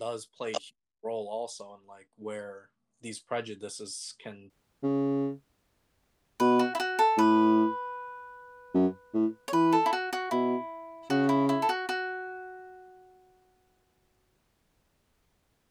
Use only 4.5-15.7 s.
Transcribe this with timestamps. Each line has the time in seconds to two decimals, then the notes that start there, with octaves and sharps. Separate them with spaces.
4.83 C#3
6.40 B2 B4
6.59 F#4
6.75 E4
6.80 F#4
6.99 A4
7.18 A2 B4
8.75 F#2
9.14 A2
9.48 C#5
9.53 E3 B4
9.72 A4
9.86 E4
9.93 F#4
10.13 F#4
10.31 B2 E4
11.10 C#3 F#4
11.29 E4
11.49 E4
11.62 A4
11.69 F#4
11.89 F#4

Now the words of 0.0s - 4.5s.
does play a role also in like where these prejudices can